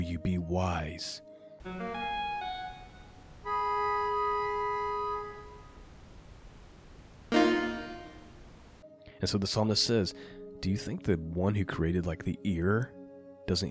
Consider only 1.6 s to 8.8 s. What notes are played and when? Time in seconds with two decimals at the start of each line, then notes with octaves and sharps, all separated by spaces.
1.65 F#3
1.80 A#3
1.94 G#5
2.41 F#5
3.45 G#4 B5
7.32 A#3 D#4 F4